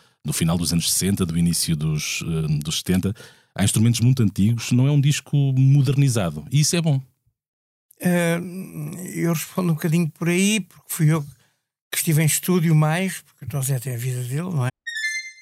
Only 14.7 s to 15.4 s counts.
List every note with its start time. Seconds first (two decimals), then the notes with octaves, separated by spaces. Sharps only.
14.86 A#6
14.94 A6
15.02 C7